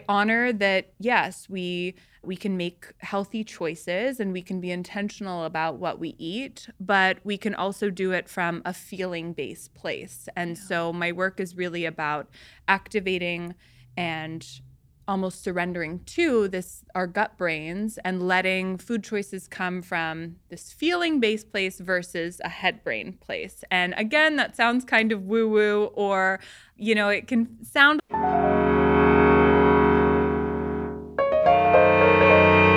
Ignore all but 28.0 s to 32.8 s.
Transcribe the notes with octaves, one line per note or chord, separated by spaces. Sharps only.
D#2 C#3 F#3 A5
F#5
F5
D#5 F#5
C#5
D#5
F#2 D#3 A3 C#5 F5
F5
C5 D#5
A#4 C#5
C#5
C5 D#5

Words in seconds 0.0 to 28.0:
honor that yes we we can make healthy choices and we can be intentional about what we eat but we can also do it from a feeling based place and yeah. so my work is really about activating and almost surrendering to this our gut brains and letting food choices come from this feeling based place versus a head brain place. And again that sounds kind of woo woo or you know it can sound